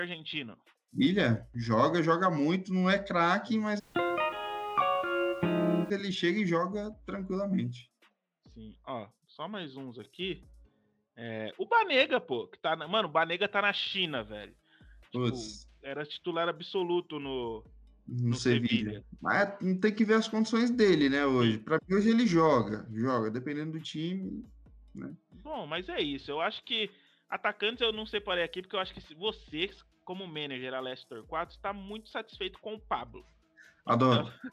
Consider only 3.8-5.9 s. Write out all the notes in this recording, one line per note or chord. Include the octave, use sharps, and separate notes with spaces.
F4 C5
D#5 A#5
G#4
C#5 F#5 C#6 D6
F4 C#5 F6
F3 G#3 D#4 E4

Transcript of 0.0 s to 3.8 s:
argentino. Ilha joga, joga muito, não é craque, mas